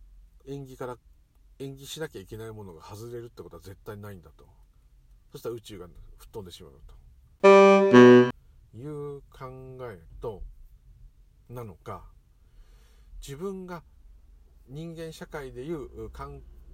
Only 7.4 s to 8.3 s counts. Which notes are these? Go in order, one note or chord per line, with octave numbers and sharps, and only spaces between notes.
G3
B2